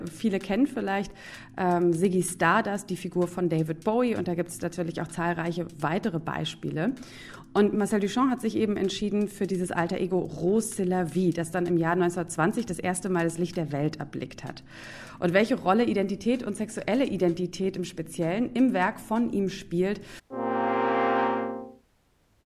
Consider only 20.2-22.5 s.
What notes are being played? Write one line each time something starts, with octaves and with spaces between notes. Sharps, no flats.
A#2 A#3 C4 C#4 G4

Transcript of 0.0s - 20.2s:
Viele kennen vielleicht ähm, Ziggy Stardust, die Figur von David Bowie. Und da gibt es natürlich auch zahlreiche weitere Beispiele. Und Marcel Duchamp hat sich eben entschieden für dieses alter Ego Rose de la Vie, das dann im Jahr 1920 das erste Mal das Licht der Welt erblickt hat. Und welche Rolle Identität und sexuelle Identität im Speziellen im Werk von ihm spielt